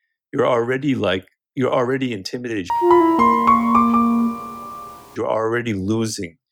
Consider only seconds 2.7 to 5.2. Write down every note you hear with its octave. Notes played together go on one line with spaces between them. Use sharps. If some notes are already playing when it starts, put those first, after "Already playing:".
Already playing: A#5
F4
B5
E4
A#3 C6
C#6
D6
D6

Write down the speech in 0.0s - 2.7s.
you're already like you're already intimidated.